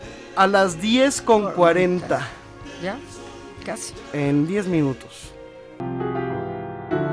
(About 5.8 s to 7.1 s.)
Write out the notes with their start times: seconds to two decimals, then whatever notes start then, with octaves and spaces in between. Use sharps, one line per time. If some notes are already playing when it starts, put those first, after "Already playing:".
Already playing: C2 C3 F3 F4 G4
6.00 F#4 G#4
6.15 F4 G4
6.30 G#2 E3
6.91 D3 F3 E4 F#4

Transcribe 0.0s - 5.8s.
A las 10 con 40. ¿Ya? Casi. En 10 minutos.